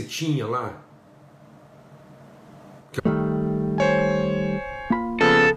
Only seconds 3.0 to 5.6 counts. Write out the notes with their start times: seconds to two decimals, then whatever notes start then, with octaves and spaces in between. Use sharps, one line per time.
3.05 D#3 G3 A3
3.78 C5 C#5 G#5
4.90 A#3 F4 B5
5.21 C#3 F3 B3 A4